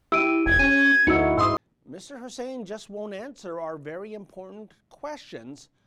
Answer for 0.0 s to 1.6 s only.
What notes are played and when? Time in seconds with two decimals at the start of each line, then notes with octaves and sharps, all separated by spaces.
0.12 E4 G4 E6 D7 D#7
0.46 F1 G#6
0.59 C#4 D#7
1.07 D2 D#4 E4 F#4 E6 C#7
1.38 G#2 C6 D#6 E6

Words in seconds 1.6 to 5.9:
Mr. Hussen just won't answer our very important questions